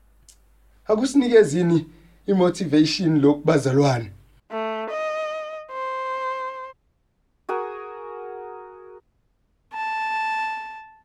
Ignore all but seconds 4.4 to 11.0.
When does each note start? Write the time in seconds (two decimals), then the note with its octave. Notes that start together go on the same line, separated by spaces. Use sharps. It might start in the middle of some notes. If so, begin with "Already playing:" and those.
4.51 A3
4.90 D#5
5.71 C5
7.49 F#4 G#4 A#4 G#5
9.73 A5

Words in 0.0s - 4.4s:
Akusinikezini imotivation lokubazalwane